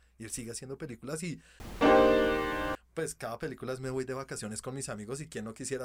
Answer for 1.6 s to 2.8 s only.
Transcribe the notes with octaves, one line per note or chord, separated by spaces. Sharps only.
A#3 D4 D#4 G4 C5